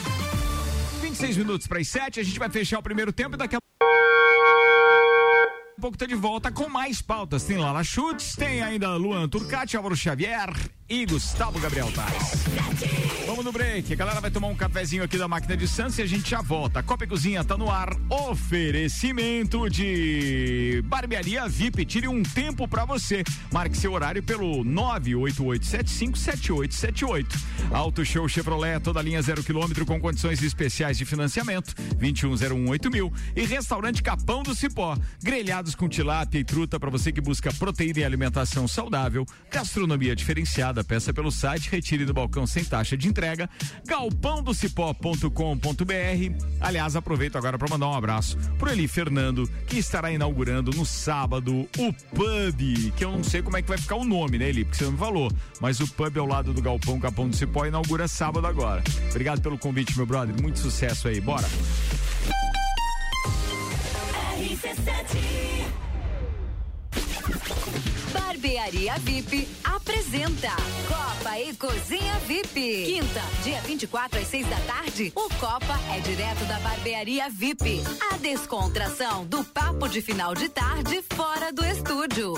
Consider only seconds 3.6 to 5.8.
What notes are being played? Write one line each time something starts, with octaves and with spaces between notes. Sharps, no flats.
A#4 G5 C#6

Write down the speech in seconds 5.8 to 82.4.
pouco tá de volta com mais pautas. Tem Lala Chutes, tem ainda Luan Turcati, Álvaro Xavier e Gustavo Gabriel Tais. Vamos no break. A galera vai tomar um cafezinho aqui da máquina de Santos e a gente já volta. Copa e Cozinha tá no ar. Oferecimento de Barbearia VIP. Tire um tempo pra você. Marque seu horário pelo 988757878. Auto Show Chevrolet, toda linha zero quilômetro com condições especiais de financiamento. 21018000 mil. E Restaurante Capão do Cipó. Grelhados com tilápia e truta para você que busca proteína e alimentação saudável. Gastronomia diferenciada. Peça pelo site, retire do balcão sem taxa de entrega. galpãodocipó.com.br. Aliás, aproveito agora para mandar um abraço pro Eli Fernando, que estará inaugurando no sábado o pub, que eu não sei como é que vai ficar o nome, né, Eli? Porque você não falou. Mas o pub ao lado do Galpão Capão do Cipó inaugura sábado agora. Obrigado pelo convite, meu brother. Muito sucesso aí. Bora. Barbearia VIP apresenta Copa e Cozinha VIP. Quinta, dia 24 às 6 da tarde, o Copa é direto da Barbearia VIP. A descontração do papo de final de tarde fora do estúdio.